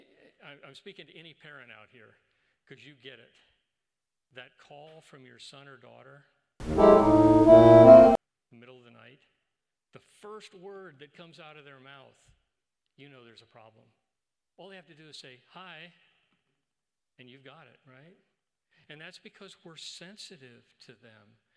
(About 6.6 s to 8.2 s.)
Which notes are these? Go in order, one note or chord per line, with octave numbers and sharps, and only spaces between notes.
D#2
F#3 G#3 E4 G4 A4
A2 D#4
A#2 A3 E4
A3 A#3 C4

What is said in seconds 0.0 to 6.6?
I'm speaking to any parent out here because you get it. That call from your son or daughter,